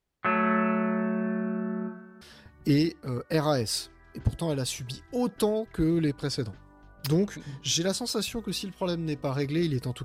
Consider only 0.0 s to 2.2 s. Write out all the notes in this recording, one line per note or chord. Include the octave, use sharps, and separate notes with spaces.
F#3 A3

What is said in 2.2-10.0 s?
et euh, RAS. Et pourtant, elle a subi autant que les précédents. Donc, j'ai la sensation que si le problème n'est pas réglé, il est en tout